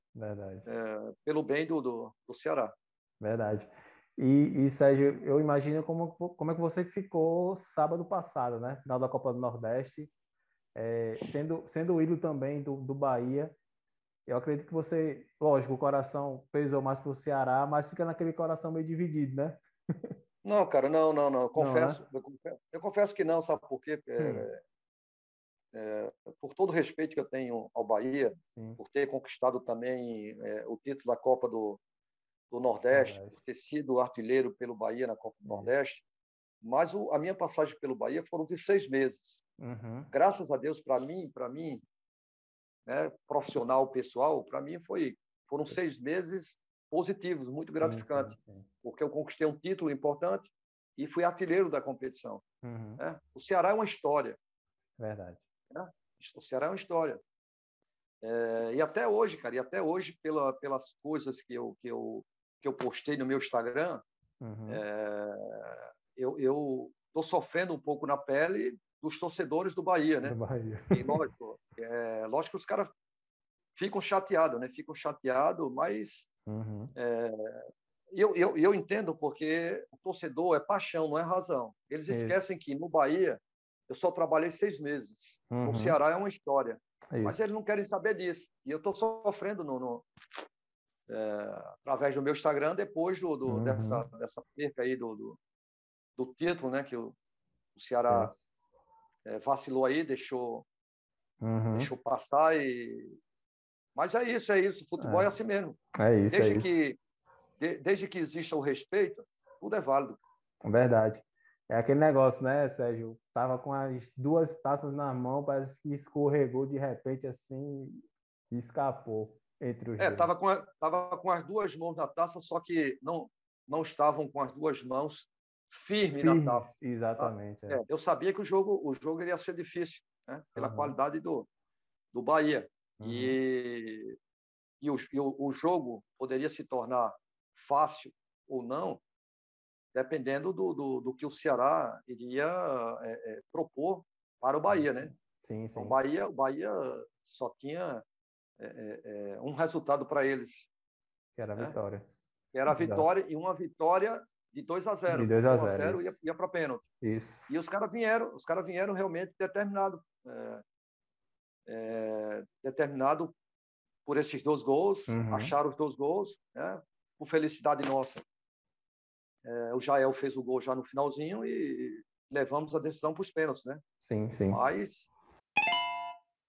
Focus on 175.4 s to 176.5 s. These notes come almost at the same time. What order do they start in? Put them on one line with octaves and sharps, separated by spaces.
G#5 A5 F5 B5